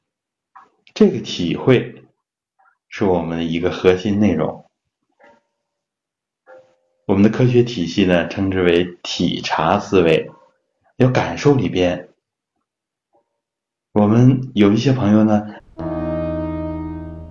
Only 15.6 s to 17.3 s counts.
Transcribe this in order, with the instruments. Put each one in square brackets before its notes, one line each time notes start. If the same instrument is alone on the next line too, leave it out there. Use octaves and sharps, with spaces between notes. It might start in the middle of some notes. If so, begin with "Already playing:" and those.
[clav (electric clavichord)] E2 [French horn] D#4